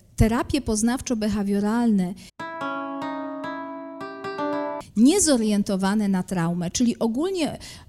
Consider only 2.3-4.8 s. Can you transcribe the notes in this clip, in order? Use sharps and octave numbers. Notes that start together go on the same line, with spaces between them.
E4
C#4
D#4
E4
G4
G4
D4
E4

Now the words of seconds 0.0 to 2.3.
terapie poznawczo-behawioralne